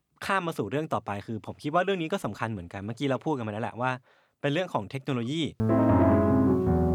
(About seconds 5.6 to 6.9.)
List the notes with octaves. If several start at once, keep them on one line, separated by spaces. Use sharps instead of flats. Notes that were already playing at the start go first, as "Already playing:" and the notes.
Already playing: A2
C4 E4
D#4
F#2 D#4
E4
G#3
C3
F#3 F#4
E2